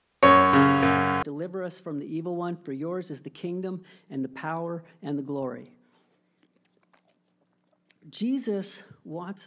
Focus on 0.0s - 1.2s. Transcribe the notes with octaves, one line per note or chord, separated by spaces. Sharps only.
F#2 C#5
C#3
F#2